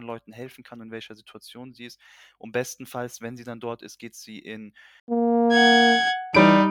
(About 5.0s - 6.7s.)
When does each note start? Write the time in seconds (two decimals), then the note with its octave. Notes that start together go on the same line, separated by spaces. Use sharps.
5.10 A#3
5.52 F#5 G#6
6.34 E3 G3 D#4 D7